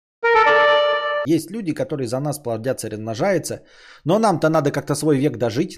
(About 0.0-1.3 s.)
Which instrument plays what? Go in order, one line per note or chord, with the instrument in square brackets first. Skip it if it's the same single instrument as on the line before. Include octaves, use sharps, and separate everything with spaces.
[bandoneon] A#4
A4
D5